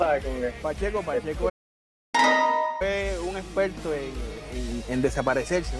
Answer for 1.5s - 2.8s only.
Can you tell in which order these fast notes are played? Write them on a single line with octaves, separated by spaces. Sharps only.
A#5 B5 D#5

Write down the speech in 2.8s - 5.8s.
es un experto en, en- en desaparecerse,